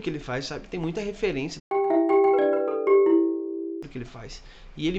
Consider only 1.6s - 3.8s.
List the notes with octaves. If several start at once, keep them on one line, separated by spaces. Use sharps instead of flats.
G4 G5
G5
E4 E5
G4 G5
G4 G5
B4
D4 D5
B4
A4
G4
E4